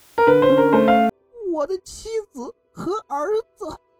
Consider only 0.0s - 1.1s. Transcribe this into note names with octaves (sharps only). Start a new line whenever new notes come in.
A#4
D3 B4
C5
C#4
A#4
A3 C5
F5